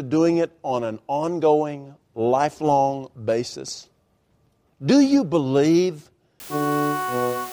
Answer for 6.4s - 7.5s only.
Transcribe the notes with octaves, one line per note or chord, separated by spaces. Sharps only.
D3 F#4
B2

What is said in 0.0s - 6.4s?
to doing it on an ongoing, lifelong basis? Do you believe